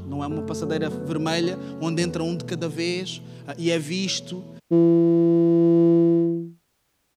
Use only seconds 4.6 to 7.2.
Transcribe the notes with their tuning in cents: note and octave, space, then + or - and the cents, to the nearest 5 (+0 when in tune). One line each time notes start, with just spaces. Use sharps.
E3 +35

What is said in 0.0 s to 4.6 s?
Não é uma passadeira vermelha onde entra um de cada vez ah, e é visto